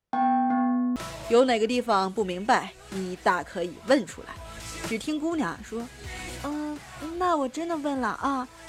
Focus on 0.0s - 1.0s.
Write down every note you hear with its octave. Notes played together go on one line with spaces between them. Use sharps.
B3 G5
B3